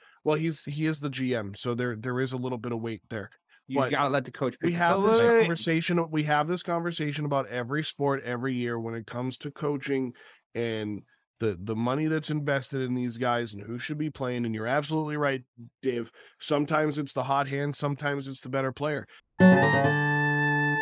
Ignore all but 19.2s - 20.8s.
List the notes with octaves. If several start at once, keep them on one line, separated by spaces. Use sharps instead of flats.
F#3 A5
C#3 A5
D3 A#5
C#3
D3 A5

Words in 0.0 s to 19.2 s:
Well, he's he is the GM, so there there is a little bit of weight there. You gotta let the coach. pick We have this conversation. We have this conversation about every sport every year when it comes to coaching and the the money that's invested in these guys and who should be playing. And you're absolutely right, Dave. Sometimes it's the hot hand, sometimes it's the better player.